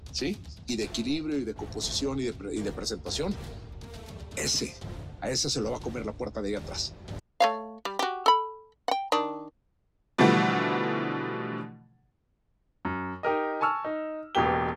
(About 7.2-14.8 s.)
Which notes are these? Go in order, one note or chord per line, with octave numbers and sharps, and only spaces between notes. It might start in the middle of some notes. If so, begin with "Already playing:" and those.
A3 C#5 F5
G3
F#4 G4
A4 B5
F#5 G5
D#3 D4
B2 D3 E3 F3 G3 A3
F#2
D#4 G4 A#4 D#5
G#5 A5 C#6 E6 F6
D#4
E1 A1 B2 A#3 G4 G7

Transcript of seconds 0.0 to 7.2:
¿sí? Y de equilibrio y de composición y de, y de presentación, ese, a ese se lo va a comer la puerta de ahí atrás.